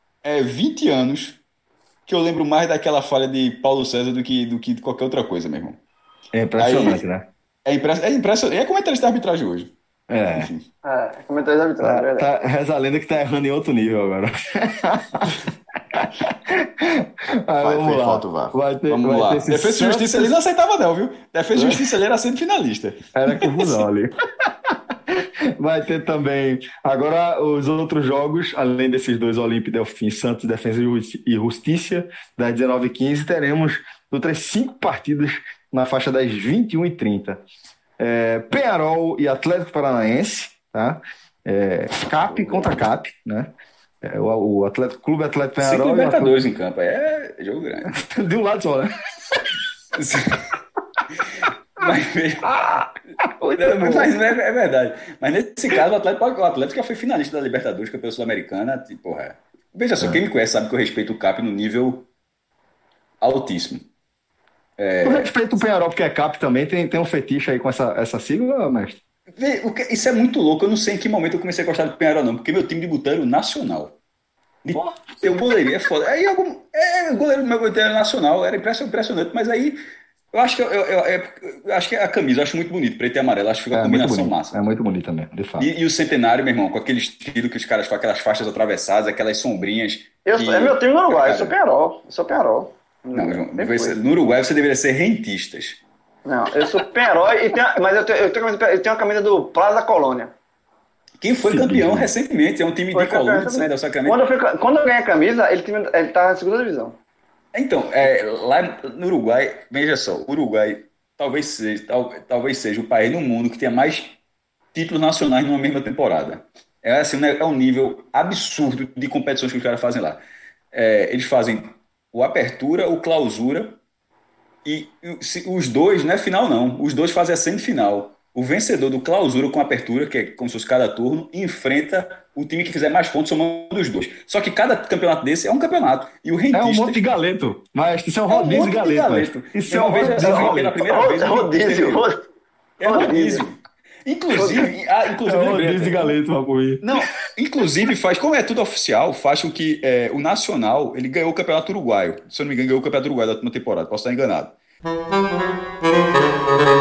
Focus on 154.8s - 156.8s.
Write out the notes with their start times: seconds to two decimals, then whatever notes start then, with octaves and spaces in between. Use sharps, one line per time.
154.85 E3
155.11 G3
155.30 F3
155.38 F#3
155.83 E3
155.92 F3
156.14 C#3
156.20 D3
156.46 C#3
156.58 D3
156.65 C#3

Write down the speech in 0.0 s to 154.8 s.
é 20 anos que eu lembro mais daquela falha de Paulo César do que, do que de qualquer outra coisa, meu irmão. É impressionante, Aí, né? É, impress, é impressionante. É comentarista de arbitragem hoje. É. Enfim. É, comentarista de arbitragem. Tá, tá, reza a lenda que tá errando em outro nível agora. vai vamos lá. Foto, vai ter, vamos vai lá. Defesa e Justiça ele não aceitava, não, viu? Defesa e Justiça ele era semifinalista. Era confusão ali. Vai ter também. Agora, os outros jogos, além desses dois Olímpia e Delfim, Santos, Defesa e Justiça, das 19h15, teremos outras cinco partidas na faixa das 21 e 30 é, Penharol e Atlético Paranaense, tá? É, CAP contra CAP, né? É, o, o Atlético, Clube Atlético Penharol. Cinco Libertadores Atlético... em campo, é jogo grande. De um lado só, né? mas, mas, mas é, é, verdade. Mas nesse caso, o Atlético, o Atlético já foi finalista da Libertadores, campeão sul-americana. Tipo, é. Veja só, é. quem me conhece sabe que eu respeito o CAP no nível altíssimo. É... Eu respeito o Penharol, porque é CAP também, tem, tem um fetiche aí com essa, essa sigla, mestre? Vê, que, isso é muito louco, eu não sei em que momento eu comecei a gostar do Penharol, não, porque meu time de botão era o nacional. De, eu goleiro, é foda. Aí algum, é, o goleiro do meu era nacional, era impressionante, mas aí eu acho que eu, eu, eu, eu, acho que a camisa eu acho muito bonito, preto e amarelo, acho que fica é, a combinação massa. É muito bonita mesmo, de fato. E, e, o centenário, meu irmão, com aquele estilo que os caras com aquelas faixas atravessadas, aquelas sombrinhas. Eu, que, é meu time no Uruguai, eu sou Penharol, eu sou Penharol. Não, João, no Uruguai você deveria ser rentistas. Não, eu sou e tenho, mas eu tenho, eu, tenho, eu tenho a camisa do Plaza Colônia. Quem foi Sim, campeão recentemente, é um time foi de Colônia, do Sacramento. Quando eu, fui, quando eu ganhei a camisa, ele, ele tá na segunda divisão. Então, é, lá no Uruguai, veja só, o Uruguai talvez seja, tal, talvez seja o país no mundo que tenha mais títulos nacionais numa mesma temporada. É, assim, né, é um nível absurdo de competições que os caras fazem lá. É, eles fazem o apertura, o clausura, e os dois, não é final não, os dois fazem a semifinal. O vencedor do clausura com apertura, que é como se fosse cada turno, enfrenta o time que fizer mais pontos somando os dois. Só que cada campeonato desse é um campeonato. E o rentista... É um monte de galeto. Mas isso é um rodízio é um galeto. galeto. Isso é um rodízio galeto. Rodízio. É rodízio. Inclusive, ah, inclusive é lembrei, galeto, Não, inclusive faz, como é tudo oficial, faz com que é, o Nacional, ele ganhou o Campeonato Uruguaio. Se eu não me engano, ganhou o Campeonato Uruguaio da última temporada, posso estar enganado.